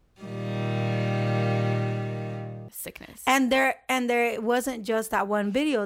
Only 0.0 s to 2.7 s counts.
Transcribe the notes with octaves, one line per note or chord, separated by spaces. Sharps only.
A#2 D#3 G3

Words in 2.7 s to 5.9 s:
Sickness. And there and there wasn't just that one video.